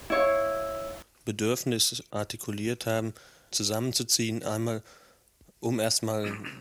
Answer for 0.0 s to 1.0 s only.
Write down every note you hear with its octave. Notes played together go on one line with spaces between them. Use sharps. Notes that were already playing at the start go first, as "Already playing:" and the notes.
E4 C#5 F5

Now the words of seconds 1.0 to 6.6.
Bedürfnis artikuliert haben, zusammenzuziehen, einmal um erstmal